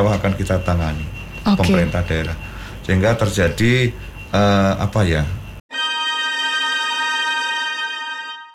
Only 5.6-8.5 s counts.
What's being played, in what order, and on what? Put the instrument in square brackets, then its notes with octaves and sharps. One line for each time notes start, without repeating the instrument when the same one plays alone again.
[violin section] A#5 D#6 G6 A#6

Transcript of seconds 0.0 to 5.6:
Allah akan kita tangani Oke. pemerintah daerah sehingga terjadi uh, apa ya